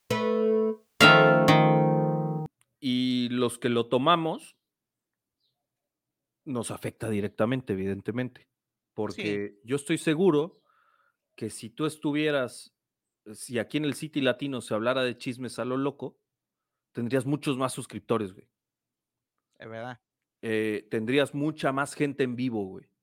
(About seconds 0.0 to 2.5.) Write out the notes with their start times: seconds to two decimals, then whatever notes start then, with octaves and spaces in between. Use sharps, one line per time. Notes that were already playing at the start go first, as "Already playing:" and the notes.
0.10 A3 B4
1.01 D#3 F3 A3 C#4 E5 F5
1.48 D#3